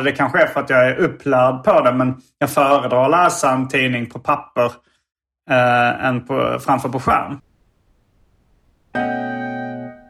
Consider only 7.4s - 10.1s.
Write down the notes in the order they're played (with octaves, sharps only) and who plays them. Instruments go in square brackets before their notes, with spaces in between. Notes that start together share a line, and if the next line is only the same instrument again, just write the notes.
[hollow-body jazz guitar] B2 A3 C#4 [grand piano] D#5 F#5 G6 [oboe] G5